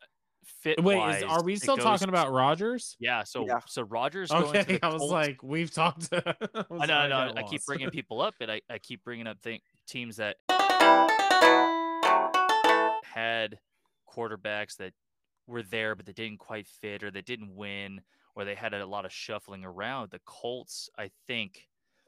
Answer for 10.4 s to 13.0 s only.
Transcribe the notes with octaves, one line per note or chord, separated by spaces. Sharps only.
F#4
G4
F#4
C3 E3 G3 E4
A4
G4
F#4
B2 F#3 B3 E4
C3 F#3 A3
F#4
A4
E3 A3 A4